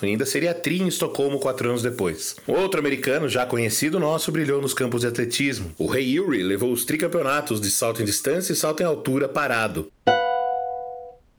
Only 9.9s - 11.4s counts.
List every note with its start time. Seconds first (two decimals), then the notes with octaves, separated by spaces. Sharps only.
10.07 B4 F5 F#5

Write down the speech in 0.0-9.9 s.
E ainda seria tri em Estocolmo quatro anos depois. Outro americano, já conhecido nosso, brilhou nos campos de atletismo. O Ray Urey levou os tricampeonatos de salto em distância e salto em altura parado,